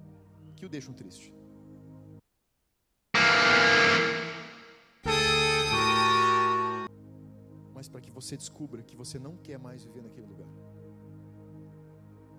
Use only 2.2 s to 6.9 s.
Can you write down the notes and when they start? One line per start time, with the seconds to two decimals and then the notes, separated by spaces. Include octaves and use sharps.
3.15 E3 A#3
5.05 D2 G#4 A4 G5 D#6
5.71 A2 F#4 G4 A#4 A5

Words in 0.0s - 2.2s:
que o deixam triste,